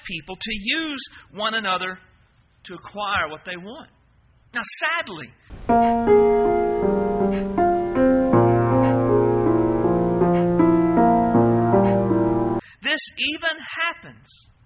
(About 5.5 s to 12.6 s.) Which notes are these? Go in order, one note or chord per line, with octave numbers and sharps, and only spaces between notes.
A#3
G#4
F4
G3
G3
F4
C4
A#2
C4
G#4
E4
F3
F3
E4
A#3
A#2
G3
E4